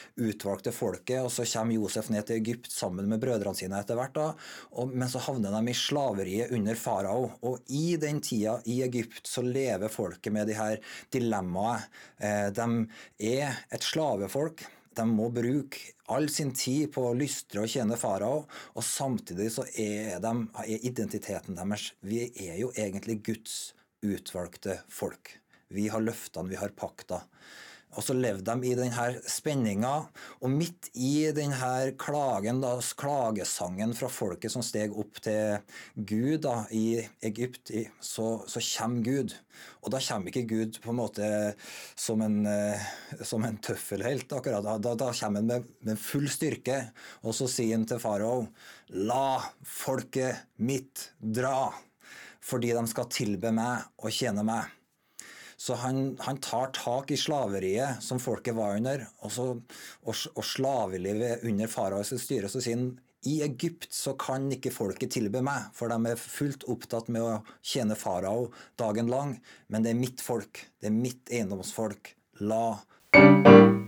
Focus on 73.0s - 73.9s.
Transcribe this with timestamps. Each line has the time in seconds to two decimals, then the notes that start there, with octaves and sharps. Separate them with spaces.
73.14 C#3 G3 D4 C#7
73.45 A2 G3 A#3 D4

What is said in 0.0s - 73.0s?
utvalgte folket. og Så kommer Josef ned til Egypt sammen med brødrene sine etter hvert. da, og, Men så havner de i slaveriet under farao. Og i den tida i Egypt så lever folket med de her dilemmaet. Eh, de er et slavefolk. De må bruke all sin tid på å lystre og tjene farao, og samtidig så er, de, er identiteten deres Vi er jo egentlig Guds utvalgte folk. Vi har løftene, vi har pakta. Og så levde de i denne spenninga, og midt i denne klagen, da, klagesangen fra folket som steg opp til Gud da, i Egypt, så, så, kommer Gud. Og da kommer ikke Gud på en måte som en, eh, som en tøffelhelt, akkurat. Da, da, kommer han med, med, full styrke, og så sier han til farao, la folket mitt dra, fordi de skal tilbe meg og tjene meg. Så han, han, tar tak i slaveriet som folket var under, og, så, og, og slavelivet under faraos styre. Så sier han i Egypt så kan ikke folket tilbe meg, for de er fullt opptatt med å tjene farao dagen lang. Men det er mitt folk, det er mitt eiendomsfolk. La